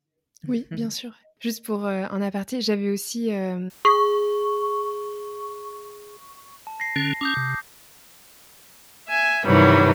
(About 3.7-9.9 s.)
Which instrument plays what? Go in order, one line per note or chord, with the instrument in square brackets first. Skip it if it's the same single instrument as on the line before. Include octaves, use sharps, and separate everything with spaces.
[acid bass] G#4 [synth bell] C#6
[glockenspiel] A5
A#6 C7
[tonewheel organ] D3 C#4
[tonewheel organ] C#4 [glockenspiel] D6 D#6 G6
[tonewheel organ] C3
[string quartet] E5 G#5
G2 C3 D#3 E3 F#3 G3